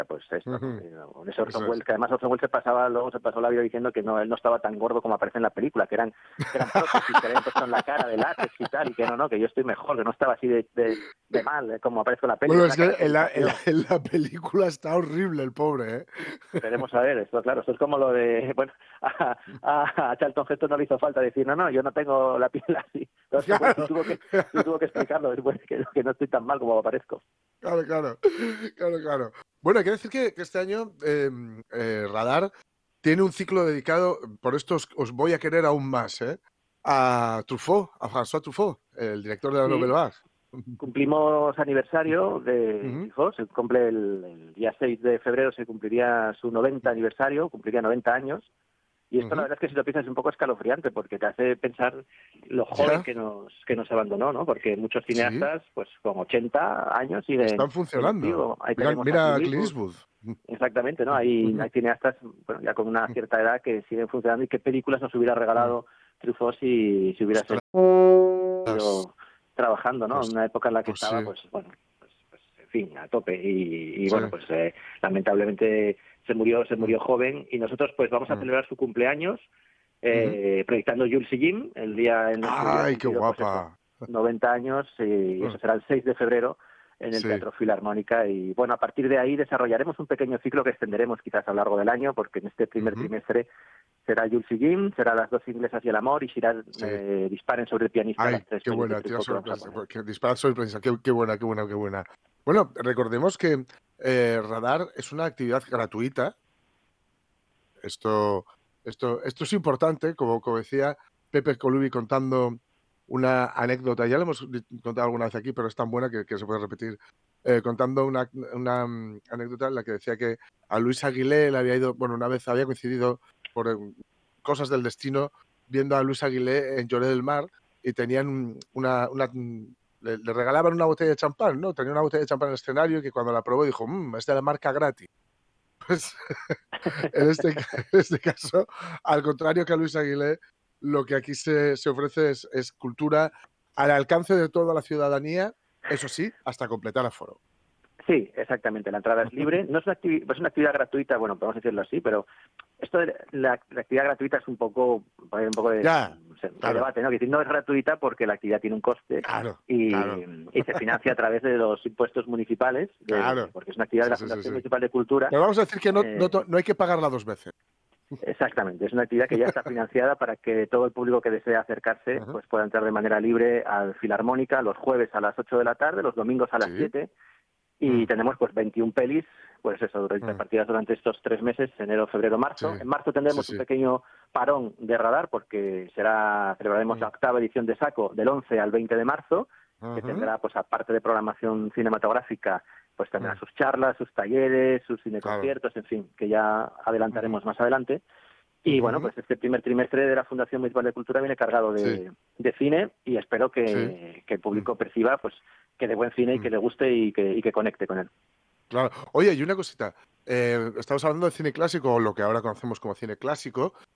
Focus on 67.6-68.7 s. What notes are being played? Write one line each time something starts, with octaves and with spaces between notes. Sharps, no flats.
F#3